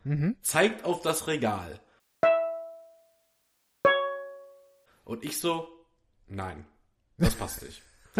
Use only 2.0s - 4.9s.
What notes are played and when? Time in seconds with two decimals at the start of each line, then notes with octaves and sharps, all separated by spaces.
2.23 E5
3.85 C#5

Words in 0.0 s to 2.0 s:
Zeigt auf das Regal.